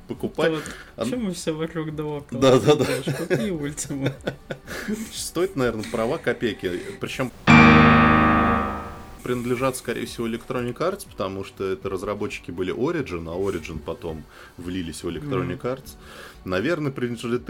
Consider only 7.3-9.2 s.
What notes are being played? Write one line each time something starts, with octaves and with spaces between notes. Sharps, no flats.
G#1 D#2 A#3 D7